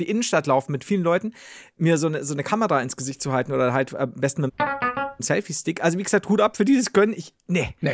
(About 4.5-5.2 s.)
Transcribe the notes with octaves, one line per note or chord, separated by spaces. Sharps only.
D4
C#4
B3
C#4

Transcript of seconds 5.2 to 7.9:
dem Selfie-Stick. Also wie gesagt, Hut ab für dieses Können. Ich, nee, Nee.